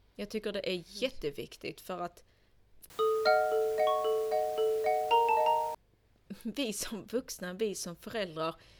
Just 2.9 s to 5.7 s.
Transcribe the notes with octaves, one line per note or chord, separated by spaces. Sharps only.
A4 D#6
D#5 F#5 F6
A4
D#5 F#5
C#6
A4
D#5 F#5
A4
D#5 F#5
A#4 A#5
A5
D#5 F#5
A#5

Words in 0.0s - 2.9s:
Jag tycker det är jätteviktigt för att